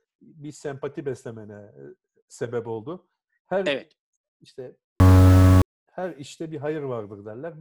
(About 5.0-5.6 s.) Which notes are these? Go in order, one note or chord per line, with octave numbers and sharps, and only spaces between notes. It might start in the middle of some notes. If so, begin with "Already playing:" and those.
Already playing: F#2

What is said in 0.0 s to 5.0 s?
bir sempati beslemene e, sebep oldu. Her Evet. İşte